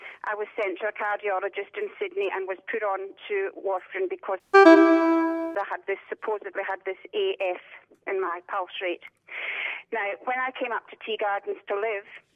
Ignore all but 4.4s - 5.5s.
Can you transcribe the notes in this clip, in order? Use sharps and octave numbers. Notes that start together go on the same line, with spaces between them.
G4
E4
E4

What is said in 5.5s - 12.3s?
I had this, supposedly had this AF in my pulse rate. Now, when I came up to Tea Gardens to live,